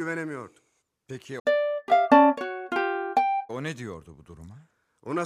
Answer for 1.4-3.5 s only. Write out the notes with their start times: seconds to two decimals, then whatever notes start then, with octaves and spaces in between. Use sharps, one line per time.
1.47 D5
1.88 G4 E5 F5
2.11 C#4 D5 A5
2.37 F#4 C#5
2.72 F4 G4
3.17 G5